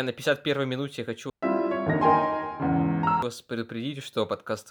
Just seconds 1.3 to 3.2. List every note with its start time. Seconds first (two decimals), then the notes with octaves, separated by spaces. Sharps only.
1.42 G3 C4 E4 F4 E5
1.71 C#5
1.86 D#2 D3 A#3 D#4 A#6
2.01 D#4 A#4 G5 G#5 C6
2.60 E2 G#2 C#3
3.03 A#5 E6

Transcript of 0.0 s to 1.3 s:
на 51 минуте хочу